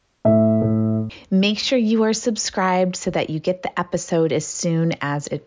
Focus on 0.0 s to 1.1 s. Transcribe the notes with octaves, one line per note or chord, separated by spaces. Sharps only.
A2 E5
A2